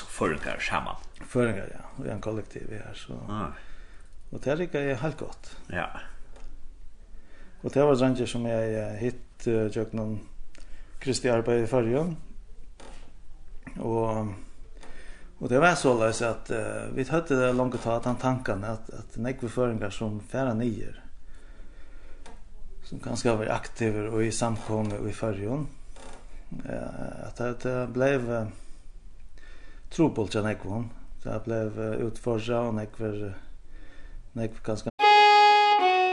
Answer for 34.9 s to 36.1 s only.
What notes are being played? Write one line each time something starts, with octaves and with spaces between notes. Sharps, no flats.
G#4
F#4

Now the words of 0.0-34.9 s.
förringar samman. Förringar ja, vi är en kollektiv vi är så. Ah. Och det är helt gott. Ja. Och det var dränger som jag hitt jag någon Kristi arbeid i förrjön. Och Och det var så läs att uh, vi hade det långt ta att han tankarna att att nekve föringar som färra nier som ganska var aktiva och i samkomne och i förrjön. Eh uh, att det blev uh, trobult jag nekvon. Så jag blev utförsa och nekver nekver ganska